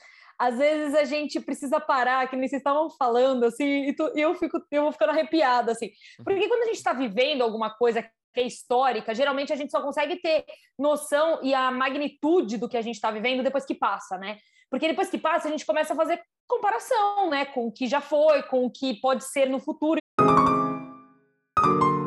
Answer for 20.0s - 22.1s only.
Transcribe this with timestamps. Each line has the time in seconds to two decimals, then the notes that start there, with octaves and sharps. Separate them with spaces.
20.18 C#3 E3 G#3 C4 D#6
20.28 D6
20.37 C#6
20.46 D6
21.57 D#6
21.63 D3 F#3 A#3 D6
21.81 C6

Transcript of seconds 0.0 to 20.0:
às vezes a gente precisa parar, que nem vocês estavam falando, assim, e, tu, e eu, fico, eu vou ficando arrepiada, assim. Porque quando a gente está vivendo alguma coisa que é histórica, geralmente a gente só consegue ter noção e a magnitude do que a gente está vivendo depois que passa, né? Porque depois que passa, a gente começa a fazer comparação, né, com o que já foi, com o que pode ser no futuro.